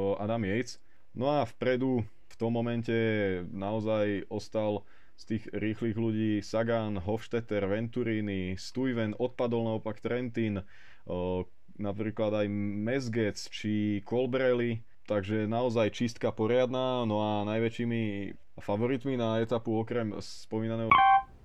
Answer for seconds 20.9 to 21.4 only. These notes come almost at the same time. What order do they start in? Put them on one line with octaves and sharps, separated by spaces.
C#6 C6 G5